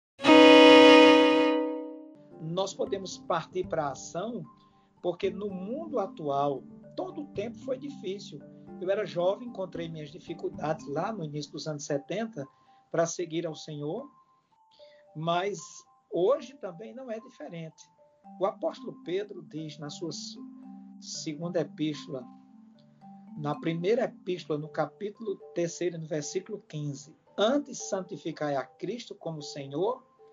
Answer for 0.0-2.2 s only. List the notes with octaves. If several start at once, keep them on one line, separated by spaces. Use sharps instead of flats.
C#4 D#4 B4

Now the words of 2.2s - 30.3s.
nós podemos partir para a ação, porque no mundo atual, todo o tempo foi difícil. Eu era jovem, encontrei minhas dificuldades lá no início dos anos 70 para seguir ao Senhor, mas hoje também não é diferente. O apóstolo Pedro diz na sua segunda epístola, na primeira epístola, no capítulo 3, no versículo 15: Antes santificai a Cristo como Senhor